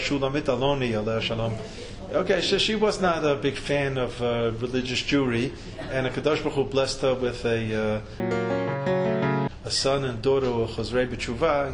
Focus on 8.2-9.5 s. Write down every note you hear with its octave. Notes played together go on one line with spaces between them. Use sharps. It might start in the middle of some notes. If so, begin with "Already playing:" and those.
Already playing: A#2 F#3
A#3
C#4
C#3
F#3
A3
C#3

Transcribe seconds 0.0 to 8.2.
Shulamit Aloni, Allah Shalom. Okay, so she was not a big fan of uh, religious Jewry, and a Kadosh Baruch Hu blessed her with a, uh,